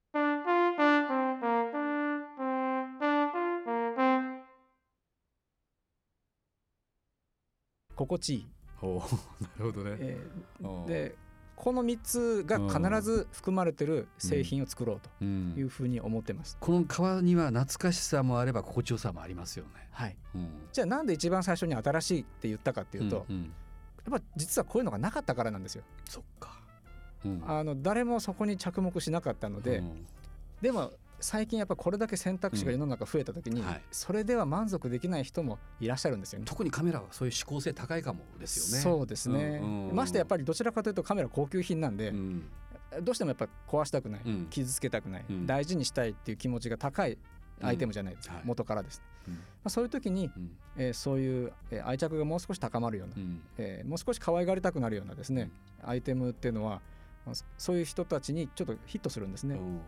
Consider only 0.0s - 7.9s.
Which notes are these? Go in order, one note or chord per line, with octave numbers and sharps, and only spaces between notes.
D4
F4
D4
C4
A#3
D4
C4
D4
F4
A#3
C4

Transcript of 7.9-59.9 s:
心地いい。おなるほどね、えー、で この3つが必ず含まれてる製品を作ろうというふうに思ってます、うんうん、この革には懐かしさもあれば心地よさもありますよね。はい、うん、じゃあなんで一番最初に新しいって言ったかっていうと、うんうん、やっぱ実はこういうのがなかったからなんですよ。そっか、うん、あの誰もそこに着目しなかったので、でも最近やっぱこれだけ選択肢が世の中増えた時に、それでは満足できない人もいらっしゃるんですよね。特にカメラはそういう指向性高いかもですよね。そうですね、うんうん、ましてやっぱりどちらかというとカメラ高級品なんで、うん、どうしてもやっぱ壊したくない、うん、傷つけたくない、大事にしたいっていう気持ちが高いアイテムじゃないですか、はい、元からです。ね、まあ、そういう時に、うん、えー、そういう、えー、愛着がもう少し高まるような、うん、えー、もう少し可愛がりたくなるようなですね、アイテムっていうのはそういう人たちにちょっとヒットするんですね。